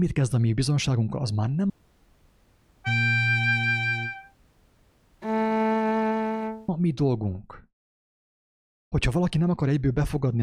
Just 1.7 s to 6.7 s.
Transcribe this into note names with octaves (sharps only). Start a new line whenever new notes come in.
A#2 G5
A3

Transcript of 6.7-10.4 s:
a mi dolgunk. Hogyha valaki nem akar egyből befogadni